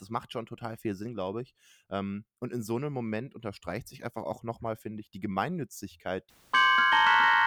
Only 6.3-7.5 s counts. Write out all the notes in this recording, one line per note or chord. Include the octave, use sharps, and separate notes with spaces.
C6 D6 G6 G#6 C#7 F#7
F6 G#6
A5 A#5 A#6 G7
A#5 C#6 F6 F#6 B6 E7
F6 A#6